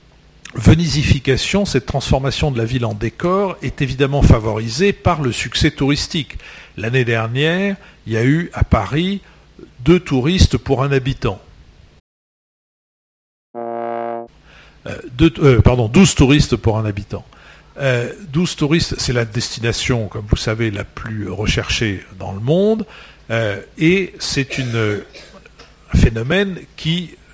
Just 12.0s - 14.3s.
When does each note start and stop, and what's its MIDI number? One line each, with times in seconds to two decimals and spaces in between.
13.55 14.22 46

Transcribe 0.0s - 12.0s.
venisification, cette transformation de la ville en décor est évidemment favorisée par le succès touristique. L'année dernière, il y a eu à Paris deux touristes pour un habitant.